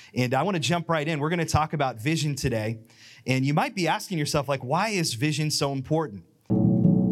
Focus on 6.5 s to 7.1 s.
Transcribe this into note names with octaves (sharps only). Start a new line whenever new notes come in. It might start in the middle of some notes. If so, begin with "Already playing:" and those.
Already playing: B1 A2
B1
B1